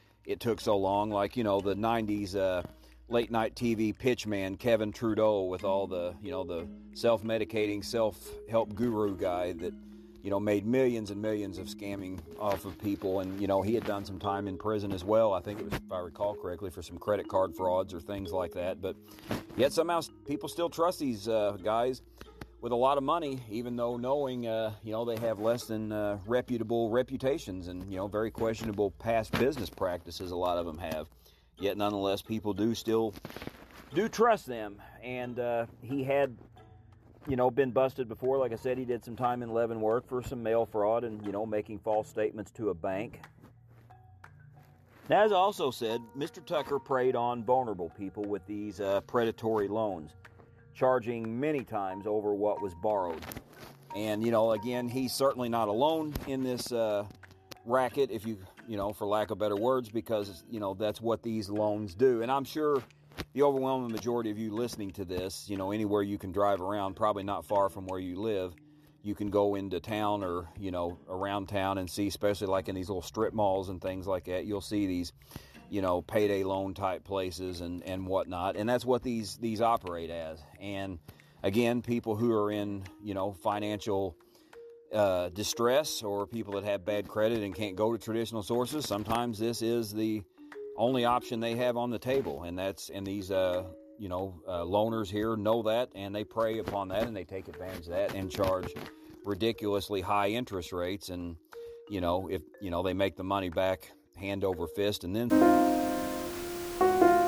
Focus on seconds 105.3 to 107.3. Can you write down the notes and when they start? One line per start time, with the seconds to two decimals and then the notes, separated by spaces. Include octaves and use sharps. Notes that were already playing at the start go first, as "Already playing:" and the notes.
Already playing: C4 D#4
105.41 F4
106.81 F#4
107.01 F4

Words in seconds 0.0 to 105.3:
it took so long. Like, you know, the 90s uh, late night TV pitchman Kevin Trudeau with all the, you know, the self medicating, self help guru guy that you know, made millions and millions of scamming off of people. And, you know, he had done some time in prison as well. I think it was, if I recall correctly, for some credit card frauds or things like that. But yet somehow people still trust these uh, guys with a lot of money, even though knowing, uh, you know, they have less than uh, reputable reputations and, you know, very questionable past business practices, a lot of them have. Yet nonetheless, people do still do trust them. And uh, he had you know, been busted before. Like I said, he did some time in Leavenworth for some mail fraud and, you know, making false statements to a bank. As I also said, Mr. Tucker preyed on vulnerable people with these uh, predatory loans, charging many times over what was borrowed. And, you know, again, he's certainly not alone in this uh, racket, if you, you know, for lack of better words, because, you know, that's what these loans do. And I'm sure the overwhelming majority of you listening to this, you know, anywhere you can drive around, probably not far from where you live, you can go into town or, you know, around town and see, especially like in these little strip malls and things like that, you'll see these, you know, payday loan type places and, and whatnot. And that's what these, these operate as. And again, people who are in, you know, financial uh, distress or people that have bad credit and can't go to traditional sources, sometimes this is the, only option they have on the table, and that's and these uh, you know uh, loaners here know that, and they prey upon that, and they take advantage of that and charge ridiculously high interest rates, and you know if you know they make the money back hand over fist and then